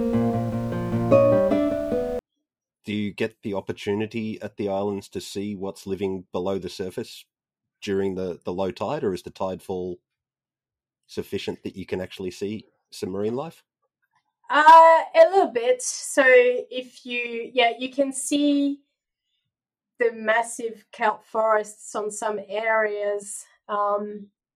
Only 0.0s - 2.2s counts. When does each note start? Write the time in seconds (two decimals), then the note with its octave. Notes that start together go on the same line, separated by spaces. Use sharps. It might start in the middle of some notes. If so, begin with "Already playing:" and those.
Already playing: A#3 C5
0.13 A#2
0.33 A#2
0.52 A#2
0.72 F3
0.92 A#2
1.11 D4 C#5 D#5
1.32 G3
1.51 D4 D5 E5
1.71 D4
1.92 B3